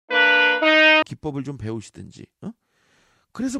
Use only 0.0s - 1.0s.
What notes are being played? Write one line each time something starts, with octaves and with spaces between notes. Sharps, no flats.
A#3 D4 B4
D#4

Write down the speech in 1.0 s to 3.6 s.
기법을 좀 배우시든지, 어? 그래서